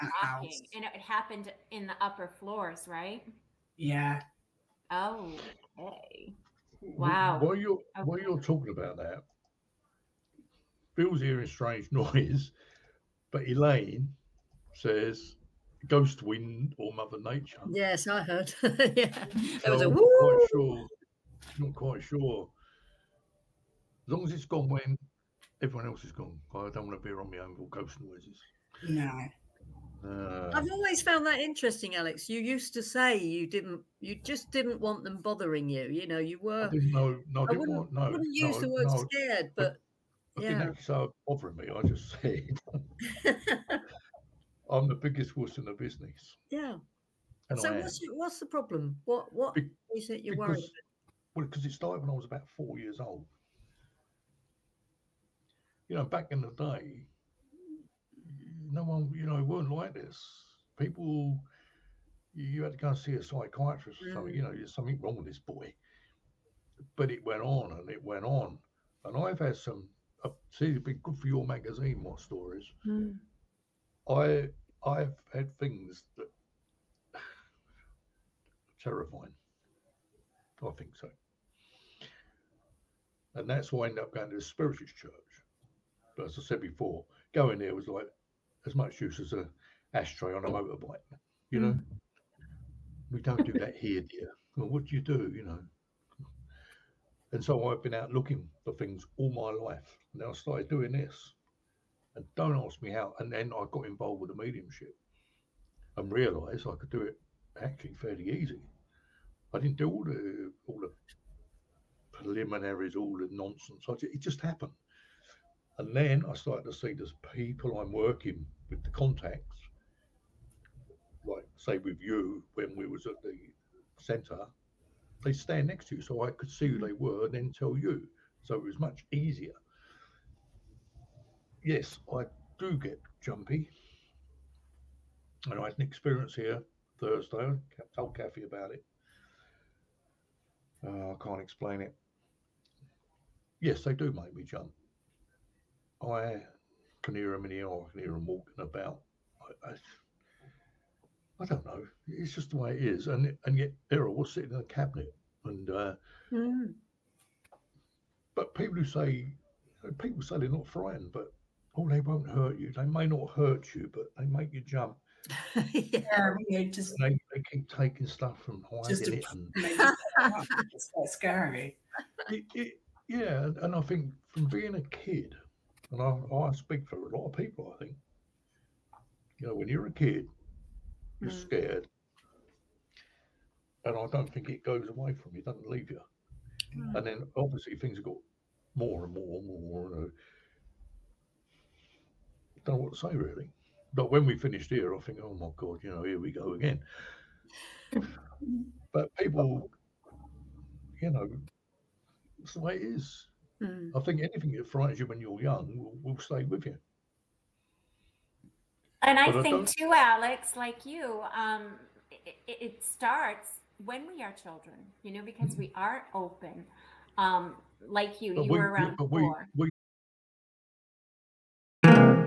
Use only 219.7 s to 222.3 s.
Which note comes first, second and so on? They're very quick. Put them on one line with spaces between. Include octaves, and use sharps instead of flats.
E3 A#3 G#3 C3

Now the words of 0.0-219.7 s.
that talking, house. and it happened in the upper floors, right? Yeah, Oh, okay. Wow. While you're while you're talking about that, Bill's hearing strange noise, but Elaine says ghost wind or Mother Nature. Yes, I heard. yeah, there was So a I'm not quite sure. Not quite sure. As long as it's gone when everyone else is gone. I don't want to be on my own with ghost noises. no. Uh, I've always found that interesting, Alex. You used to say you didn't, you just didn't want them bothering you. You know, you I were. didn't know. No, I I didn't wouldn't, want. No, wouldn't use no, the word no, scared, but I didn't yeah. actually say bothering me. I just said I'm the biggest wuss in the business, yeah. and So I what's what's the problem? What what Be- is it you're worried because, well, because it started when I was about four years old. You know, back in the day, no one, you know, it weren't like this. People, you had to go and see a psychiatrist or something. Mm. You know, there's something wrong with this boy. But it went on and it went on, and I've had some. Uh, see, it's been good for your magazine. My stories. about? I I've had things that terrifying. I think so. And that's why I ended up going to the Spiritist Church. But as I said before, going there was like as much use as a ashtray on a motorbike. You know, mm. we don't do that here, dear. Well, what do you do? You know. And so I've been out looking for things all my life. And then I started doing this. And don't ask me how. And then I got involved with the mediumship and realised I could do it actually fairly easy. I didn't do all the all the preliminaries, all the nonsense. I ju- it just happened. And then I started to see there's people I'm working with the contacts, like say with you when we was at the centre, they stand next to you, so I could see who they were and then tell you. So it was much easier. Yes, I do get jumpy. And I had an experience here Thursday. I told Kathy about it. Uh, I can't explain it. Yes, they do make me jump. I can hear them in the air. I can hear them walking about. I, I, I don't know. It's just the way it is. And and yet there I was sitting in a cabinet. And uh, Mm. but people who say people say they're not frightened, but oh, they won't hurt you. They may not hurt you, but they make you jump. yeah. Yeah, you know, just they, they keep taking stuff from hiding Just to- it. And make it up. it's quite scary. it, it, yeah, and- and I think from being a kid, and I, I speak for a lot of people, I think, you know, when you're a kid, you're Mm. scared. And I don't think it goes away from you, doesn't leave you. Mm. And then obviously things have got more and more and more. And, uh, don't know what to say really. But when we finished here, I think, oh my God, you know, here we go again. but people, you know, it's the way it is. Mm. I think anything that frightens you when you're young will, will stay with you. And I But think too, Alex, like you, um, it, it starts when we are children, you know, because we are open. Um, like you, But you we, were around but we, we